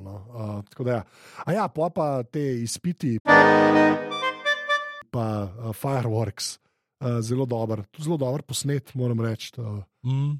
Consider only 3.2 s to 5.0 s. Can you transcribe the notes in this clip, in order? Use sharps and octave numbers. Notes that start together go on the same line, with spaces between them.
G#2 D#3 B3 D4 D#4 D5
D#4 D#5
D6
C5 C6
D5 D6
D5 D6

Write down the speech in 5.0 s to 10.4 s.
pa uh, fireworks, uh, zelo dober, zelo dober posnet, moram reči. Uh, Mm.